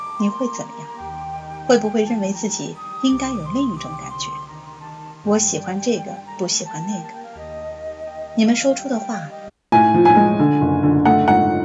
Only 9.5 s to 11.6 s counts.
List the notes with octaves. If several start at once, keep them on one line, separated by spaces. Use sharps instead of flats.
A2 G#5
F3
G#5
G#3
D3
F#1
D3
A3 F#5
G#2 F#5